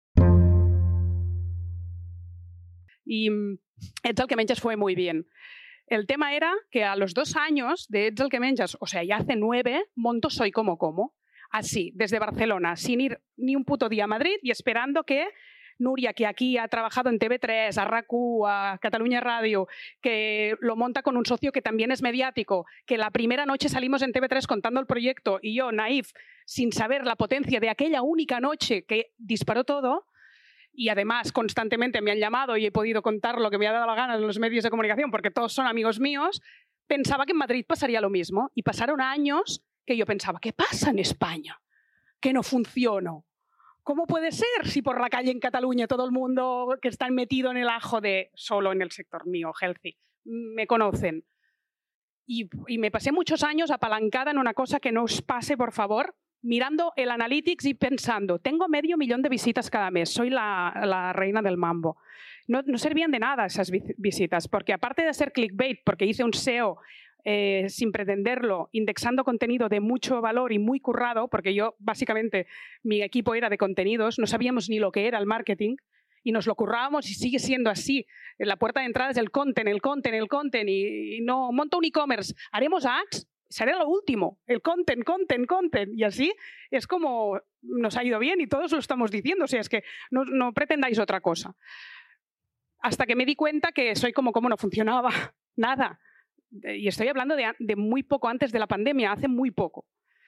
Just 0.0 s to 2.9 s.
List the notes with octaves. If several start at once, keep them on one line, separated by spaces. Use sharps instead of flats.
F2 F3